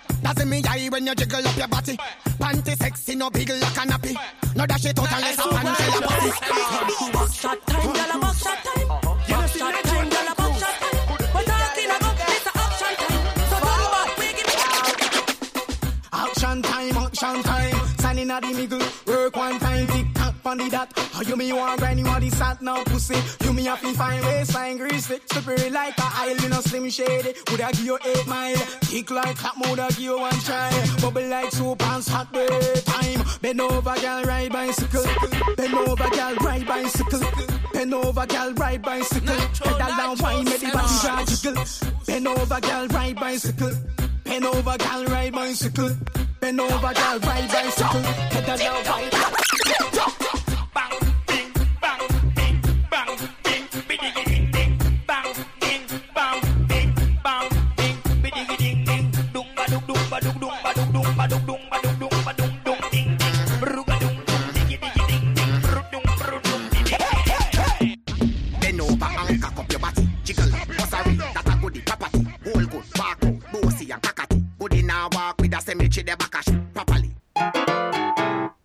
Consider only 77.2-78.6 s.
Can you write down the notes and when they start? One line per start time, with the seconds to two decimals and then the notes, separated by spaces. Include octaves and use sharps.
77.36 F3 G#3 G#5
77.54 B3 C#4 D4 E4 B4 C5
77.67 F3 A3 F4 B4 C5 D5
77.92 G#2 F3 F#4 G#4 A5
78.17 A2 C3 G3 E4 G#4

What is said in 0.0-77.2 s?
That's in me eye when you jiggle up your body. Panty sexy, no big like a nappy. No dash it out unless a pan shell a body. Back shot time, Standing at the middle, work one time, tick tock on the dot. How you me want grind, you want the sat now pussy. You me have to find waistline grease it. Slippery like a aisle, you know slim shady. Would I give you eight mile? Kick like clap, would I give you one try? Bubble like soup and hot day time. Bend over, girl, ride bicycle. Bend over, girl, ride bicycle. Bend over, girl, ride bicycle. Pedal down, wine, make the body jiggle. Bend over, girl, ride bicycle. Bend over, girl, ride bicycle. Bend over, girl, ride bicycle. Pedal down, wine. With a cemetery, the back properly.